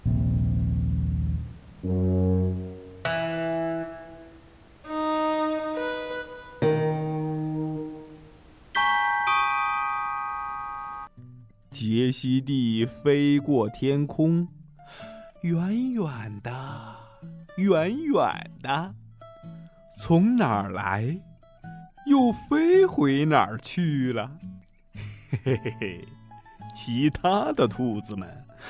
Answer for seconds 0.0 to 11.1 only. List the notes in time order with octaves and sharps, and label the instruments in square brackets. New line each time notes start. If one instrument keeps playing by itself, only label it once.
[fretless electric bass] D#1 A#1 C3
[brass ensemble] F#2
[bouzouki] E3
[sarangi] D#4
B4
[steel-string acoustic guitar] D#3
[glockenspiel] G#5 A#5 C#6 G6 B6 G7
C#6 D#6 D7 D#7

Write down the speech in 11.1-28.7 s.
杰西蒂飞过天空，远远的，远远的，从哪儿来，又飞回哪儿去了？嘿嘿嘿嘿，其他的兔子们。